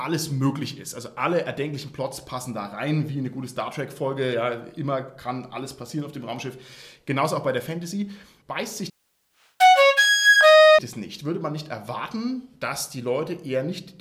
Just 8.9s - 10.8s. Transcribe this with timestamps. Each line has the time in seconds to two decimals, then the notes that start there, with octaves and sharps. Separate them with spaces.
9.60 F#5
9.77 C#5
9.97 G#6
10.42 D#5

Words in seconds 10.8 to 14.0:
das nicht. Würde man nicht erwarten, dass die Leute eher nicht